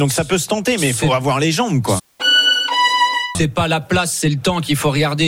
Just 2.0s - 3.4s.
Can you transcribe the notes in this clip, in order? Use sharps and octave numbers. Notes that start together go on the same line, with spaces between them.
F#6
B5